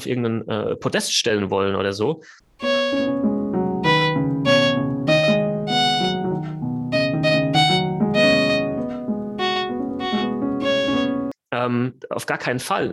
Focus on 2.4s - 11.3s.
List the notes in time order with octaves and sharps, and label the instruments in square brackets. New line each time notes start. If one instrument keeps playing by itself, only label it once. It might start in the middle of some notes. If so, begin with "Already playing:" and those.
[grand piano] B3 [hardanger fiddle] C#5
[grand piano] C#4
B3
C#4
G#3
F#3
[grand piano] D#3 [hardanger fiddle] B4
[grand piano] C#3
[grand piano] B2 [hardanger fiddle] C#5
[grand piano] C#3
[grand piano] D#3 [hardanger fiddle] D#5
[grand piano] G#3
[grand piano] B3 [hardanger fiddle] F#5
[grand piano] F#3
F#3
D#3
B2
[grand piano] C#3 [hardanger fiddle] D#5
[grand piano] D#3
[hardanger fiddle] D#5
[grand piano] C#3
[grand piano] D#3 [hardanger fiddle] F#5
[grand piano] F#3
G#3
[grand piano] B3 [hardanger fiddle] D#5
[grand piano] C#4
B3
B3
G#3
[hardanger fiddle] F#4
[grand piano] B3
C#4
B3
[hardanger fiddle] F#4
[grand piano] G#3
B3
C#4
[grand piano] C#4 [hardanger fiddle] C#5
[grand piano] C#4
B3